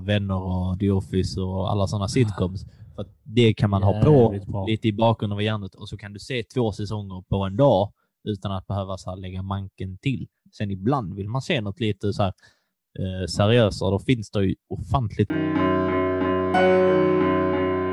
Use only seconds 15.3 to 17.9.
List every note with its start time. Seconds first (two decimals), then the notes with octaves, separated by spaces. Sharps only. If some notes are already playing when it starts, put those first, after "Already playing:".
Already playing: F#2 D#3
15.55 F#2
15.88 F#2
16.21 F#2
16.54 F#3 F#5
16.87 D#3
17.20 F#2
17.53 F#2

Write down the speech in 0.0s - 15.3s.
Vänner och The Office och alla sådana sitcoms. För att det kan man ha på Jävligt bra. lite i bakgrunden av hjärnet och så kan du se två säsonger på en dag utan att behöva så här, lägga manken till. Sen ibland vill man se något lite så här, eh, seriösare. Då finns det ju ofantligt